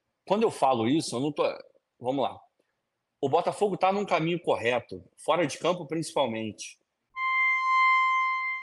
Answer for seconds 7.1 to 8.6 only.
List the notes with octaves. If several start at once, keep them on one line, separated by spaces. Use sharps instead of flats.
C6